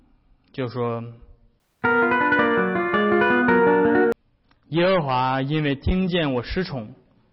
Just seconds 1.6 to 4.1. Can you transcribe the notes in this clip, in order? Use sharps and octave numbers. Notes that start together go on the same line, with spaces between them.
B3 A#4
F4
B4
D4
B4
A#3 D5
F#3
F4
G#3 D5
F4
B4
B3
F#3 A#4
D4
A#3
F#4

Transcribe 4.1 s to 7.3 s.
耶和华因为听见我失宠，